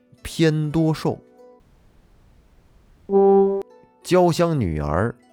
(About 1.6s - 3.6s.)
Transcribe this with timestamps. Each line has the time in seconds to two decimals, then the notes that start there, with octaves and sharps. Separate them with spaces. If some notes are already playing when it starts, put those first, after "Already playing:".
3.11 G3